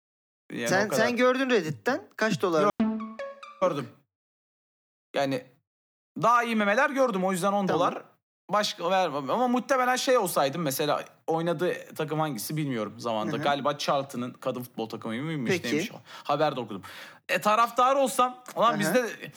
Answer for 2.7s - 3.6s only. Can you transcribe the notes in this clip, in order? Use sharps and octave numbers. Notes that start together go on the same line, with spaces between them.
A3
C#6
C#5
D6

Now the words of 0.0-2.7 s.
yani sen kadar. sen gördün Reddit'ten kaç dolar?